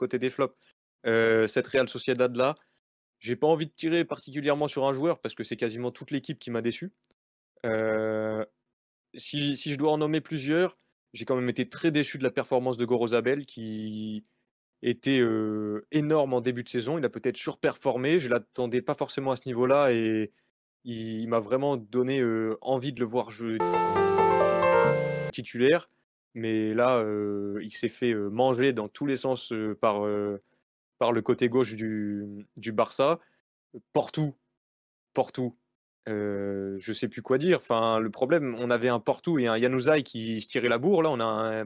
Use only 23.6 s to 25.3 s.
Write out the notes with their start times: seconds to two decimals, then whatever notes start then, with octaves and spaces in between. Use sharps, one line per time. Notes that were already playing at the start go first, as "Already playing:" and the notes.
Already playing: F3 A4
23.74 A4
23.85 G2
23.96 G4
24.18 F3 A4
24.30 C5
24.40 D5
24.51 F3
24.62 C5
24.72 A#4
24.82 D3 C5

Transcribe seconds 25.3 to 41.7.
titulaire. Mais là, il s'est fait manger dans tous les sens par par le côté gauche du, du Barça. Portou, Portou, euh, je sais plus quoi dire. Enfin, le problème, on avait un Portou et un Yanouzaï qui se tirait la bourre. Là, on a un